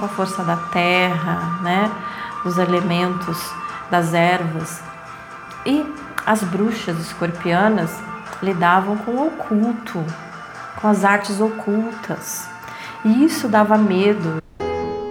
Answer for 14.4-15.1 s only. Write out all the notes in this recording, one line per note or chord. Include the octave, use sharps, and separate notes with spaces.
E2 G#4
A3